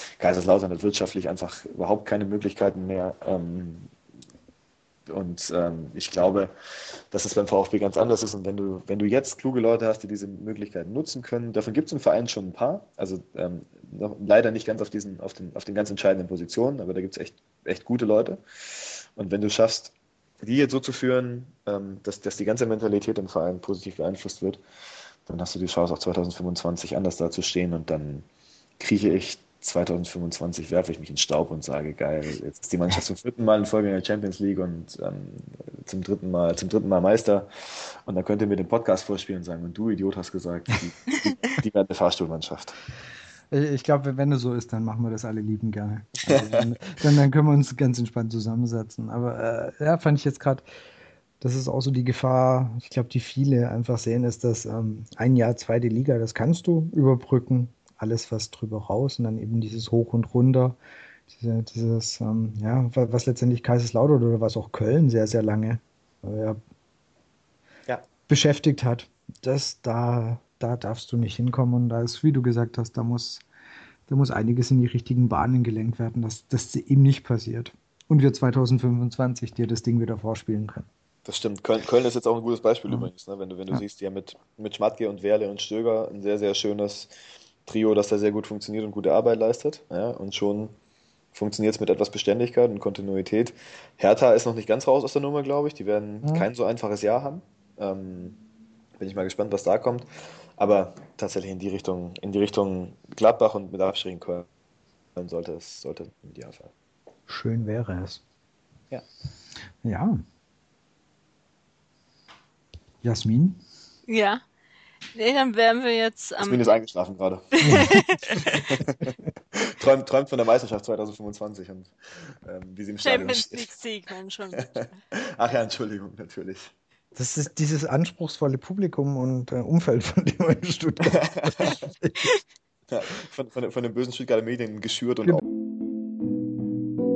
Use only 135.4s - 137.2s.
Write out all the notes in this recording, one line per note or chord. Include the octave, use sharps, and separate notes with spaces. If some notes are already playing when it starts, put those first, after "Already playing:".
A3 C4 E4
A3 C4 E4
B2 G#3 B3 D#4
B2 G#3 B3 D#4
F#3 A#3 C#4 F#4 B4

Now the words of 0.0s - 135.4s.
Kaiserslautern hat wirtschaftlich einfach überhaupt keine Möglichkeiten mehr. Ähm, und ähm, ich glaube, dass es beim VfB ganz anders ist. Und wenn du, wenn du jetzt kluge Leute hast, die diese Möglichkeiten nutzen können, davon gibt es im Verein schon ein paar. Also ähm, noch, leider nicht ganz auf diesen, auf den, auf den ganz entscheidenden Positionen, aber da gibt es echt, echt gute Leute. Und wenn du schaffst, die jetzt so zu führen, ähm, dass, dass die ganze Mentalität im Verein positiv beeinflusst wird, dann hast du die Chance, auch 2025 anders dazustehen und dann krieche ich 2025 werfe ich mich in Staub und sage, geil, jetzt ist die Mannschaft zum vierten Mal in Folge in der Champions League und ähm, zum dritten Mal, zum dritten Mal Meister. Und dann könnt ihr mir den Podcast vorspielen und sagen, und du Idiot hast gesagt, die, die, die werden eine Fahrstuhlmannschaft. Ich glaube, wenn es so ist, dann machen wir das alle lieben gerne. Also dann, dann, dann, können wir uns ganz entspannt zusammensetzen. Aber äh, ja, fand ich jetzt gerade, das ist auch so die Gefahr, ich glaube, die viele einfach sehen, ist, dass ähm, ein Jahr zweite Liga, das kannst du überbrücken, alles was drüber raus und dann eben dieses Hoch und runter, diese, dieses, ähm, ja, was letztendlich Kaiserslautern oder was auch Köln sehr, sehr lange äh, ja. beschäftigt hat. Das da da darfst du nicht hinkommen. Und da ist, wie du gesagt hast, da muss, da muss einiges in die richtigen Bahnen gelenkt werden, dass das eben nicht passiert. Und wir 2025 dir das Ding wieder vorspielen können. Das stimmt. Köln, Köln ist jetzt auch ein gutes Beispiel ja. übrigens, ne? wenn du, wenn du ja. siehst, ja mit, mit Schmatke und Werle und Stöger ein sehr, sehr schönes Trio, das da sehr gut funktioniert und gute Arbeit leistet. Ja? Und schon funktioniert es mit etwas Beständigkeit und Kontinuität. Hertha ist noch nicht ganz raus aus der Nummer, glaube ich. Die werden ja. kein so einfaches Jahr haben. Ähm, bin ich mal gespannt, was da kommt. Aber tatsächlich in die Richtung, in die Richtung Gladbach und mit Abstrichen Köln sollte es sollte im Idealfall. Schön wäre es. Ja. Ja. Jasmin? Ja. Nee, dann wären wir jetzt am. Jasmin ist eingeschlafen gerade. träumt, träumt von der Meisterschaft 2025 und ähm, wie sie im Champions League Sieg, Mensch, schon. Ach ja, Entschuldigung, natürlich. Das ist dieses anspruchsvolle Publikum und äh, Umfeld, von dem man in Stuttgart ja, von, von, von, den bösen Stuttgarter Medien geschürt und genau.